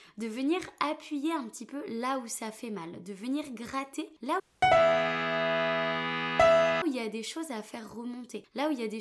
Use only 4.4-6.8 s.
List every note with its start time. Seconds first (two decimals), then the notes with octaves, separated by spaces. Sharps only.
4.62 F#5
4.71 E3 B3 E4 G#4 E5
6.40 E5